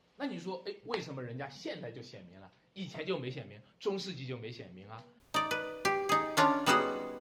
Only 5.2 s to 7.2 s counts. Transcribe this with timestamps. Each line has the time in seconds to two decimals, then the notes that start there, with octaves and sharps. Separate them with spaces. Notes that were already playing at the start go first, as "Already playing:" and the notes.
5.34 D#4 D5
5.51 B4
5.85 G4
6.09 D#4 G#4
6.37 C#4 D4 F4 C#5
6.66 G3 B3 D#4 F#4 G#4 F#5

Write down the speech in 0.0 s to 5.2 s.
那你说，哎，为什么人家现在就显明了，以前就没显明？中世纪就没显明啊？